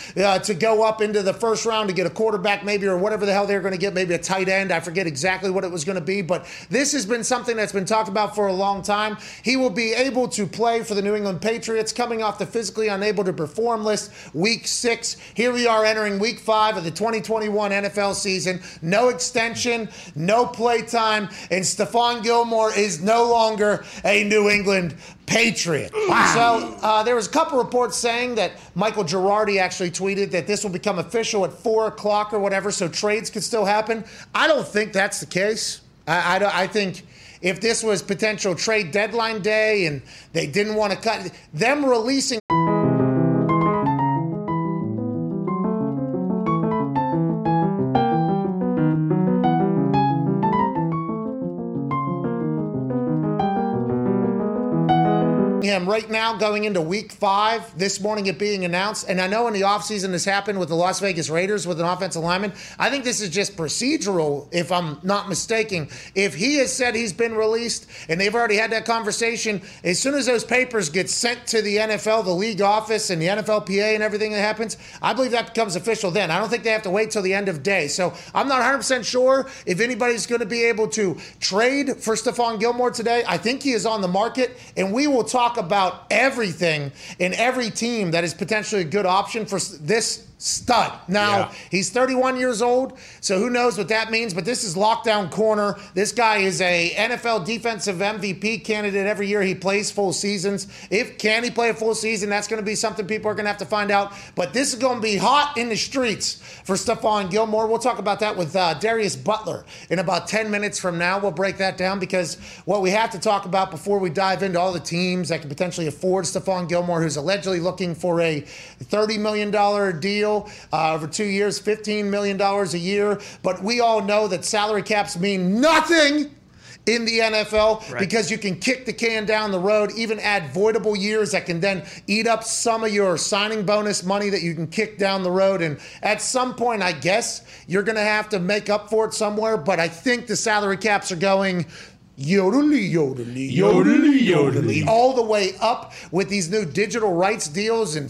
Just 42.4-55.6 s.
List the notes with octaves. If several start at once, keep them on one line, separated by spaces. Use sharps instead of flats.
E3 B5
G#3
C3
C3
E3
G#3
E3 C6
C6
G#3
B5
C#3 A5
C#3 A#5
E3
G#3
E3 B5
G3
A2
B3
E3
G3
F#3 C6
A3
C#3
C4
F#3
A3
E3 C#6
A3
B5
C#3
C4 A5
E3
A3
E3 G#5
G3
C3
A#3 G5
E3
G3
F#3
B3
D#3
D#3
F#3
B3
E3 F#5
G3
C#3
C#3 G#5
E3
G3
A3 A5
B5
C4 A#5
E3 A5
E3 C#6
A3
C4
F3
A#3
C#3
C#3 C6
F3
A#3
D#3
G#3
C3
B3
D#3
G#3
G3 G5
A#3
B2
B2
G3
A#3
G#3
B3
E3
E3 F#5
G#3
B3
G3